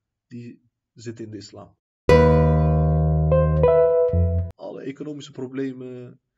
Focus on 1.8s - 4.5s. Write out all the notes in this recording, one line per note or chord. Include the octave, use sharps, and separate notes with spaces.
D#2 B4
C5
B4 E5
F2